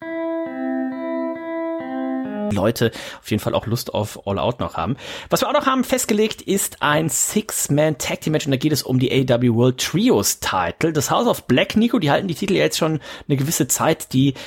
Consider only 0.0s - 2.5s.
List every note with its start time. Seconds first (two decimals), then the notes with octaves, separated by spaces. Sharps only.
0.02 E4
0.46 C4
0.92 E4
1.36 E4
1.80 C4
2.25 G#3